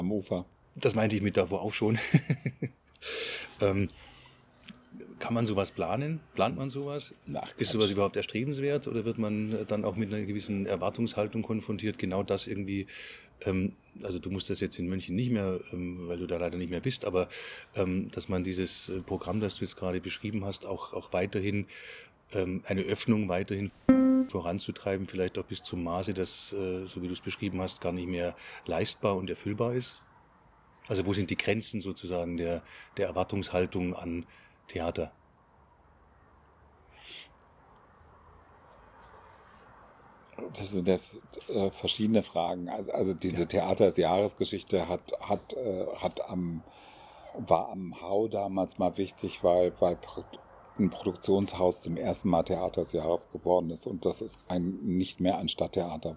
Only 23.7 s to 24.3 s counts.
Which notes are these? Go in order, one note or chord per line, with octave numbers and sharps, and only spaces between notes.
C4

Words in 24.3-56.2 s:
voranzutreiben, vielleicht auch bis zum Maße, dass, äh, so wie du es beschrieben hast, gar nicht mehr leistbar und erfüllbar ist? Also wo sind die Grenzen sozusagen der, der Erwartungshaltung an Theater? Das sind jetzt äh, verschiedene Fragen. Also, also diese ja. Theater des Jahresgeschichte hat, hat, äh, hat am, war am Hau damals mal wichtig, weil, weil ein Produktionshaus zum ersten Mal Theater des Jahres geworden ist und das ist ein, nicht mehr ein Stadttheater